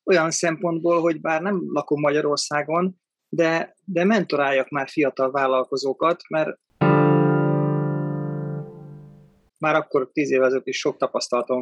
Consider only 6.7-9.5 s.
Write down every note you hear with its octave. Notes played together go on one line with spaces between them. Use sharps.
D3 F3 G3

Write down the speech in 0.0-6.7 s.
olyan szempontból, hogy bár nem lakom Magyarországon, de, de mentoráljak már fiatal vállalkozókat, mert